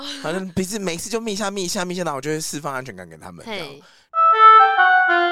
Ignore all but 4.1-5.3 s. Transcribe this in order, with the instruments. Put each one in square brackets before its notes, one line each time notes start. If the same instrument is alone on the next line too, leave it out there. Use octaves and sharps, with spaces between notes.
[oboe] E5
A4
G5
F#5
F4